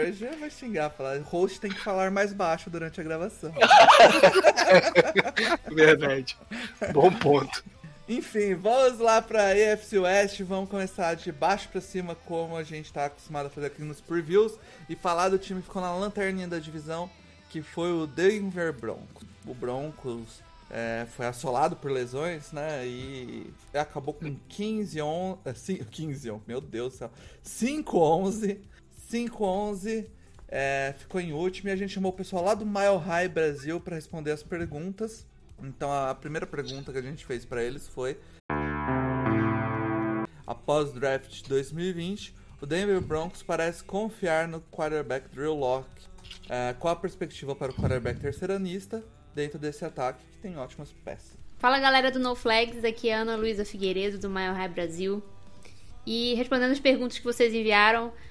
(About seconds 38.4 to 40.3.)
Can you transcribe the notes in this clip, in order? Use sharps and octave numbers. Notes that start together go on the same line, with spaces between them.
D2
C3
A2